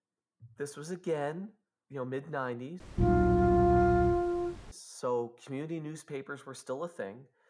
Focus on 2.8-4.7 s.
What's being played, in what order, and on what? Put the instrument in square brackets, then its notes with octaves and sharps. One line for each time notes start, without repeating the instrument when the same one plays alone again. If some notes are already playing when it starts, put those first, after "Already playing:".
[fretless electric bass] D#1 B1 [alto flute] F4